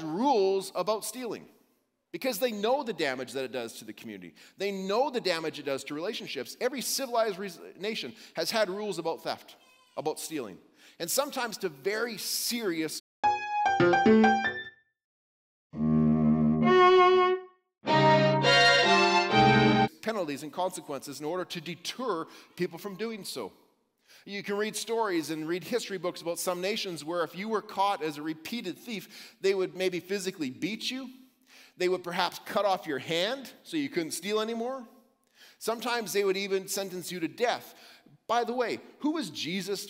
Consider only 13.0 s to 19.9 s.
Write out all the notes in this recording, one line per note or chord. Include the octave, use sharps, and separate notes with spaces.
G#5
G5
F3
G5
A3
G5
A6
D#2
F#4
C#3 G3 D#4
B4 C#5 F5 F6 G6 A#6
G3 F4 F5 A5
C2 A2 G#3 D#4 A4 G5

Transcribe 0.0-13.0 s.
rules about stealing because they know the damage that it does to the community. They know the damage it does to relationships. Every civilized nation has had rules about theft, about stealing, and sometimes to very serious